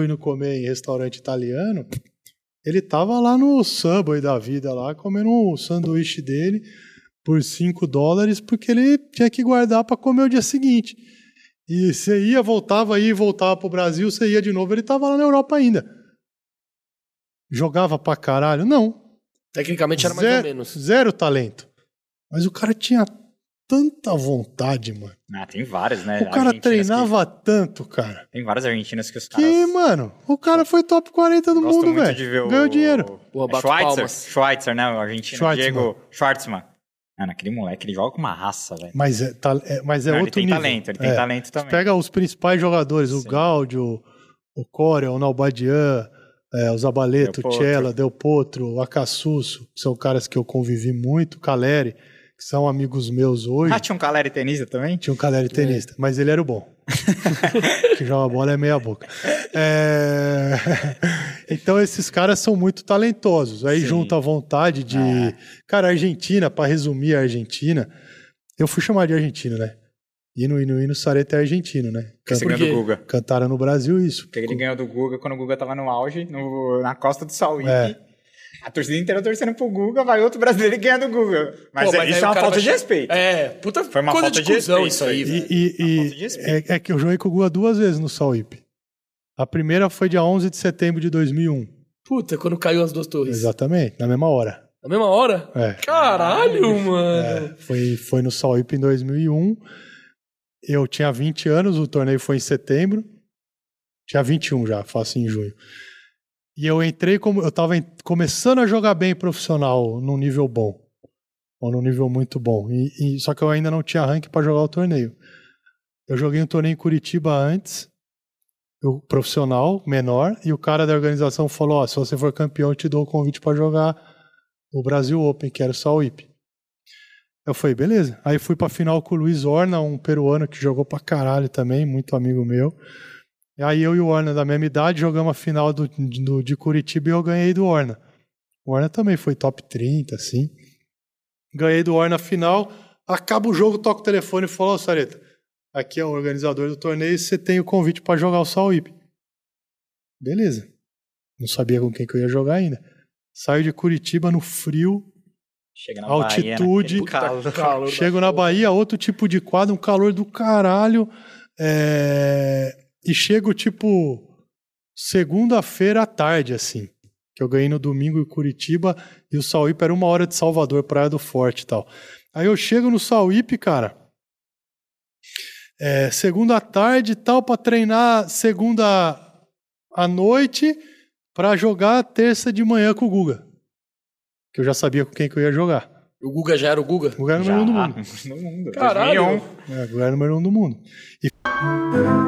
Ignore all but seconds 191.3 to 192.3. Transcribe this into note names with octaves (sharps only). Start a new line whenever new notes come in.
C#6 G6
D3 E4
G#2 C4 B4
C4 E4